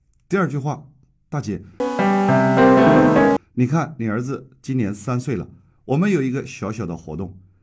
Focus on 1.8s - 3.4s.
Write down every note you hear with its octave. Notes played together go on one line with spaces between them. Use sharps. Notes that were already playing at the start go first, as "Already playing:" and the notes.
Already playing: B3 C#4
G3
C3
G3 A#3 C4
A3 B3
D#3
C4
A3 B3
G#3 A#3 C#4